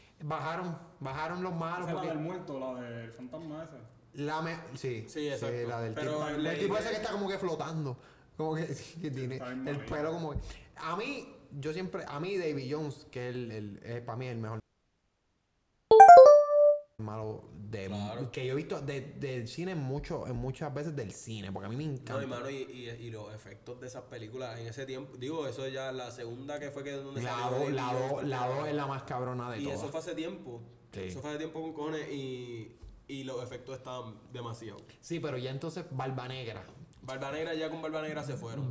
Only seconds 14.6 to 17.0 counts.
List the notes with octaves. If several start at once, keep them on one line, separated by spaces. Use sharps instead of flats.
A4
G5
F5
C5
D5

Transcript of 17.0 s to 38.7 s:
malo de, Claro. que yo he visto de- del cine mucho, muchas veces del cine, porque a mí me encanta. No, hermano, y, y, y los efectos de esas películas en ese tiempo. Digo, eso ya la segunda que fue que donde la salió 2 David la dos- la dos es la más cabrona de Y eso todas. fue hace tiempo. Sí. Eso fue hace tiempo con cojones y, y los efectos estaban demasiado. Sí, pero ya entonces Barba Negra. Barba Negra ya con Barba Negra se fueron.